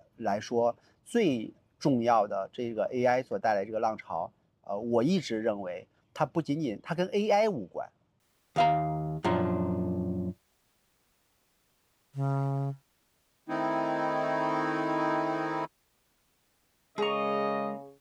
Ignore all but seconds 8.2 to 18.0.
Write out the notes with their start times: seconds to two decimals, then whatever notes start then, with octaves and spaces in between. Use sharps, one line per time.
8.56 D#2 F5 A#5
9.24 F#2 A#2 F3 D4
12.15 C#3
13.49 D#3 A3 C4 D#4 E4
16.98 C#3 G#3 A#3 G#4 D#5 A#5 C#6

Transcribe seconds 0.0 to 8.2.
来说最重要的这个 AI 所带来这个浪潮，呃，我一直认为它不仅仅它跟 AI 无关